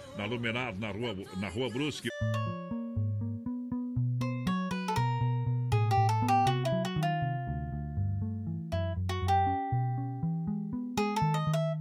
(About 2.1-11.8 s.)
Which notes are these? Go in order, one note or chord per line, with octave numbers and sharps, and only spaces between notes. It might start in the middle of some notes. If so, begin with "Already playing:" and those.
Already playing: D5
A2
C#5
F3
A#3
G#2
A#3
B3
B3
B2
B3 C5
F#3 C#5
F#3 B4
A4
B2 A#4
B2
B2
A2 G#4
G4
A2
A4
B3
G4
C3 F#4
E4
F#3
F#4
D#3
F4
C3
D2
D2
G2
A3
E3
F#2 E4
F#2
F#4
F#2
G4
C#4
B2
C#4
E3
G#3
B3
G#3 G#4
A4
D#3
D#5
D#3
E5